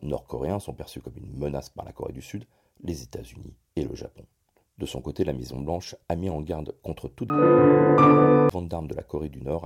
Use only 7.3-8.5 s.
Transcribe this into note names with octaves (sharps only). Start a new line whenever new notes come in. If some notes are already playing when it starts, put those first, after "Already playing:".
Already playing: D3 D#6
F3 B3
D3
F3 B3
D3 D6
F3 B3